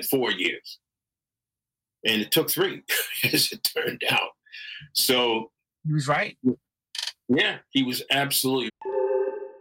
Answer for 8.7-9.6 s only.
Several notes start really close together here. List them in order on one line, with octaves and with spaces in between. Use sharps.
A5 G4 C5 G#4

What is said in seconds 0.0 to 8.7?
four years. And it took three, as it turned out. So he was right. Yeah, he was absolutely